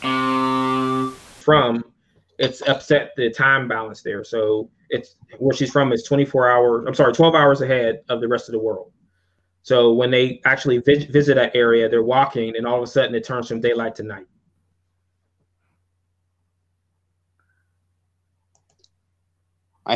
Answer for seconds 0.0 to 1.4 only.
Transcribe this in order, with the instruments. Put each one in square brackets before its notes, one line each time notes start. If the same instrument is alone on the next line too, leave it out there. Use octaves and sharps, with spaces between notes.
[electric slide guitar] C3 [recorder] D6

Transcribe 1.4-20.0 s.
from, it's upset the time balance there. So it's where she's from is 24 hours. I'm sorry, 12 hours ahead of the rest of the world. So when they actually vi- visit that area, they're walking, and all of a sudden it turns from daylight to night. I